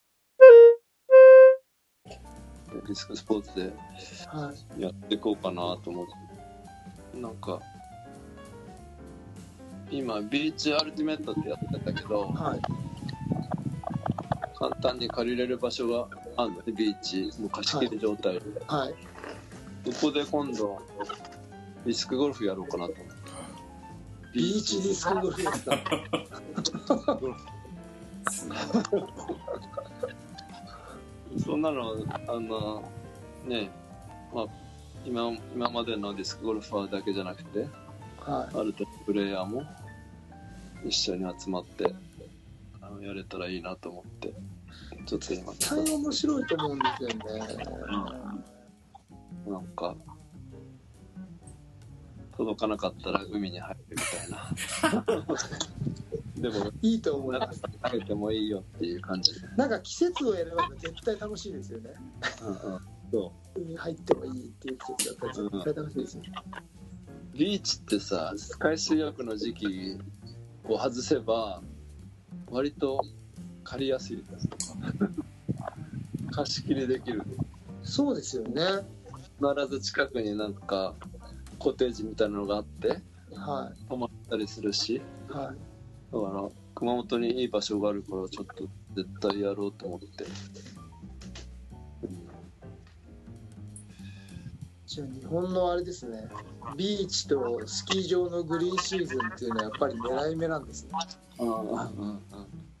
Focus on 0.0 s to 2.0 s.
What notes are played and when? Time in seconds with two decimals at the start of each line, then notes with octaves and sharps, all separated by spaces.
0.41 C5
0.49 A#4
1.11 C5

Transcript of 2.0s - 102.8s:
ディスクスポーツではいやっていこうかなと思って。なんか、今、ビーチアルティメットってやってたけど、はい簡単に借りれる場所があるのね、ビーチ、もう貸し切り状態で。はいそこで今度、ディスクゴルフやろうかなと思って。ビーチディスクゴルフですかそんなの、あの、ね、まあ、今今までのディスクゴルファーだけじゃなくて、はある程度プレイヤーも一緒に集まってあのやれたらいいなと思って、ちょっと今、い大変面白いと思うんですよね。なんか、届かなかったら海に入るみたいな。でも、いいと思います投げてもいいよっていう感じ。で。なんか季節を選べば絶対楽しいですよね。うんうん、そ海入ってもいいっていう季節だったら絶対楽しいですよね。う。ビーチってさ、海水浴の時期を外せば、割と借りやすいですとか。貸し切りできる。そうですよね必ず近くになんか、コテージみたいなのがあって、は泊まったりするし、いはいだから、熊本にいい場所があるから、ちょっと絶対やろうと思って。じゃあ日本のあれですね。ビーチとスキー場のグリーンシーズンっていうのはやっぱり狙い目なんですね、うんうんうん。